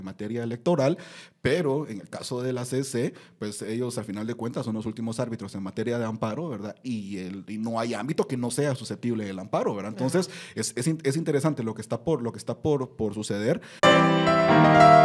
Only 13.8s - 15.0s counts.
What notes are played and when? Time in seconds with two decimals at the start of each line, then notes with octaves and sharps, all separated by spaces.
13.83 E3 G3 C4 D5
14.27 E5
14.48 D#3 G3 A#3
14.64 D#5
14.75 F5
14.80 E5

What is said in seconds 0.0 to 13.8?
en materia electoral, pero en el caso de la CC, pues ellos al final de cuentas son los últimos árbitros en materia de amparo, ¿verdad? Y, el, y no hay ámbito que no sea susceptible del amparo, ¿verdad? Entonces, es, es, es, interesante lo que está por, lo que está por, por suceder.